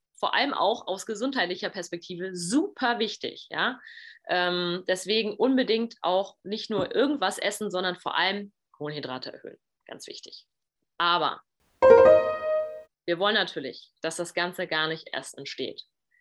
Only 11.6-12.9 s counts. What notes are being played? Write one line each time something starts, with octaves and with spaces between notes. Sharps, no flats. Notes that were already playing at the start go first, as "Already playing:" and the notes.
C5
A#4
C5
D#5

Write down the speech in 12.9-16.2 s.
wir wollen natürlich, dass das Ganze gar nicht erst entsteht.